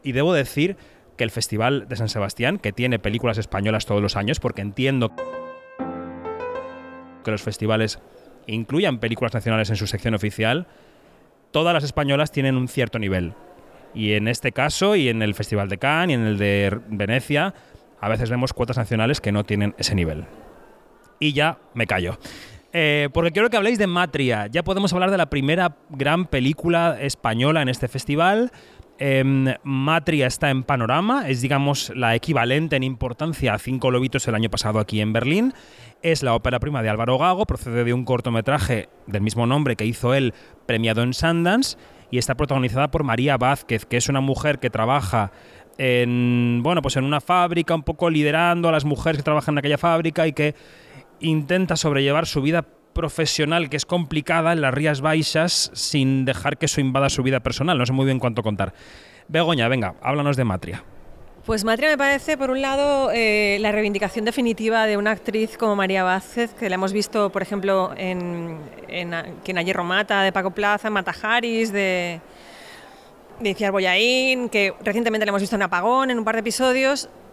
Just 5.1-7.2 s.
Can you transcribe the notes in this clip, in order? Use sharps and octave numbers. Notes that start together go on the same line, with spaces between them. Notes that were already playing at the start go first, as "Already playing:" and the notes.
Already playing: E2 B2
C5
C5
F2 E3 A3 C4
A4
B4
C5